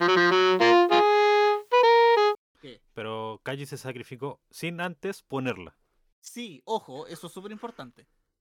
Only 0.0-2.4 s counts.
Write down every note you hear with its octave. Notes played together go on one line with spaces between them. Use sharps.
F3
F#3
F3
F#3
A#3 F4
F4 G#4
B4
A#4
G#4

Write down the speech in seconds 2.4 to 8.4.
¿Qué? Pero Kaji se sacrificó sin antes ponerla. Sí, ojo, eso es súper importante.